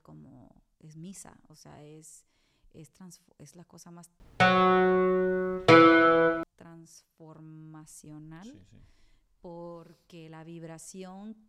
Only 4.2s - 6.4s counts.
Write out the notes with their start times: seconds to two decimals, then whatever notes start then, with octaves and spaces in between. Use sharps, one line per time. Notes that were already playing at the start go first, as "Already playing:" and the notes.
4.40 F#3
5.68 E3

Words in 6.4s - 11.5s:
transformacional, porque la vibración